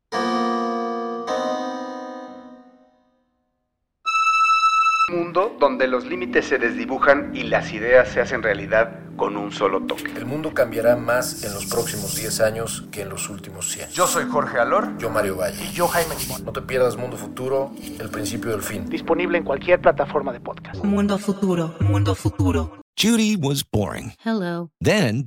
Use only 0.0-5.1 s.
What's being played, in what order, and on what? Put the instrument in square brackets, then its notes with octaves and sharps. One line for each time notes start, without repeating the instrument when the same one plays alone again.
[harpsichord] F3 A#3 B3 A#4
B3 C4 D#4
[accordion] E6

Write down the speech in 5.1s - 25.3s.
mundo donde los límites se desdibujan y las ideas se hacen realidad con un solo toque. El mundo cambiará más en los próximos 10 años que en los últimos 100. Yo soy Jorge Alor. Yo Mario Valle. Y yo Jaime Limón. No te pierdas Mundo Futuro, el principio del fin. Disponible en cualquier plataforma de podcast. Mundo Futuro, Mundo Futuro. Judy was boring. Hello. Then